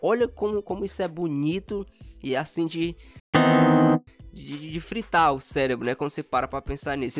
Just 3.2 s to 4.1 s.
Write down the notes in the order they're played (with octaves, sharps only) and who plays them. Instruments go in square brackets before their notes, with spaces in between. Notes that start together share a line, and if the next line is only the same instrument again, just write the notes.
[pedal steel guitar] D#3 E3 B3 C4 D#4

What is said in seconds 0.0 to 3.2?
Olha como, como isso é bonito e assim de,